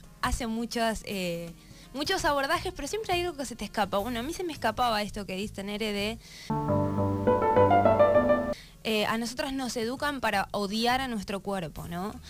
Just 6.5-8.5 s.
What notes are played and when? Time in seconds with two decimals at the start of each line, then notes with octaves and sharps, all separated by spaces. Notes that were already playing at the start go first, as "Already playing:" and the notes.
Already playing: D3 A3
6.68 G2
6.98 G2
7.27 A3 B4
7.42 A4
7.56 G2 B4
7.71 F5
7.85 A3 E5
7.99 D5
8.14 E2 D5
8.29 D5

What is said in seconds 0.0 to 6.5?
hace muchas, eh, muchos abordajes, pero siempre hay algo que se te escapa. Bueno, a mí se me escapaba esto que dice Nere de